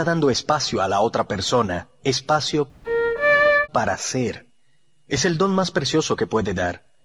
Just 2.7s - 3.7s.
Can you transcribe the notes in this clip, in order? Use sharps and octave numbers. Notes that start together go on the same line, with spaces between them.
A#4
D5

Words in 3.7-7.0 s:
para ser. Es el don más precioso que puede dar.